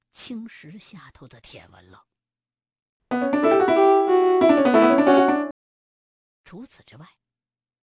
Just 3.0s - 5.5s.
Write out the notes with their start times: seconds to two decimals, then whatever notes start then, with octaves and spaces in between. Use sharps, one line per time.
3.11 B3
3.21 C#4
3.33 D4
3.43 E4 A4
3.51 G4
3.60 F#4
3.68 E4
3.76 G4
4.09 F#4
4.41 E4
4.49 D4
4.57 C#4
4.65 B3
4.74 A3 E4
4.82 B3
4.90 C#4
4.98 D4
5.07 C#4 F#4
5.17 F#4
5.28 D4